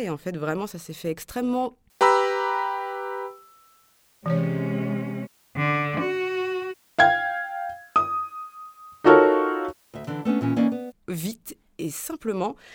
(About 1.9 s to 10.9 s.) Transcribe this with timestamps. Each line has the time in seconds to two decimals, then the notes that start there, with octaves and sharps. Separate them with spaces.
2.01 G4 B4 A#5 B5 E6
4.26 C3 E3 G#3 C#4 C#5
5.56 D3
6.00 F#4
6.99 F5 G5 G#6
7.96 D#6
9.04 D#4 F4 F#4 A4 A#4 C#5
9.94 D2 E5
10.07 D3 E3 D4
10.25 A3 B3 C#4 D4
10.41 A#2 E3 C#4
10.56 E3 A#3 C#4 D#4 D5 F5
10.72 B3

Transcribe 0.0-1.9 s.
Et en fait, vraiment, ça s'est fait extrêmement